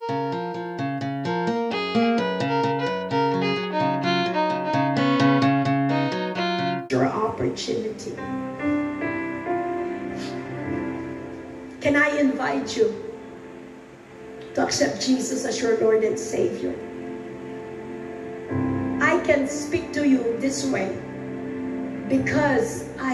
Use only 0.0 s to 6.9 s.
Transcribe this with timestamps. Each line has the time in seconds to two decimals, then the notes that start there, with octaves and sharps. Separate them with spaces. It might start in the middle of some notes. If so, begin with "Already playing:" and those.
Already playing: A#4
0.09 C#3
0.32 F3
0.54 F3
0.79 C#3
1.01 C#3
1.24 F3 A#4
1.47 A#3
1.71 F#2 G#4
1.95 A#3
2.17 F#2 B4
2.40 C#3
2.48 A#4
2.63 C#3
2.80 B4
2.86 F#2
3.10 C#3 A#4
3.34 F#3
3.42 G#4
3.56 F#3
3.72 D#4
3.80 C#3
4.03 F#3 F4
4.26 F#3
4.34 D#4
4.50 C#3
4.65 D#4
4.73 C#3
4.96 B3 C#4
5.20 C#3
5.42 C#3
5.65 C#3
5.89 B3 D#4
6.12 F#3
6.35 F#3 F4
6.58 C#3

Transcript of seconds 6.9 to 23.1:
your opportunity. Can I invite you to accept Jesus as your Lord and Savior? Can speak to you this way because I